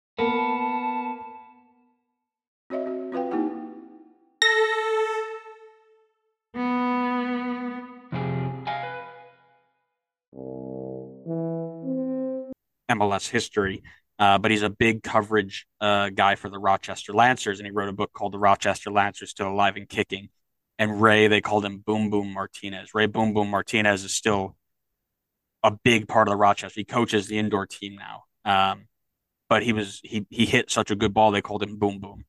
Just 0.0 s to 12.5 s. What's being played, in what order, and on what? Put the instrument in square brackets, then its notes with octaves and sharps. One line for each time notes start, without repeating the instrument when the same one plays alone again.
[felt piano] A#3 [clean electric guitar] B3 [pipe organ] A5
[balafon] C4 F#4 C#5 D#5 E5
C4 F#4
C4 F4 B4 F5 G5
A#3 D#4 E4 G4 F#5 G5
[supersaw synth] A4 [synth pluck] A#6
[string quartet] B3
[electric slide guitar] F2 C3 F3 C4 G4 G#4
D#5 F5 G#5
B4
[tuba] C2
E3
C4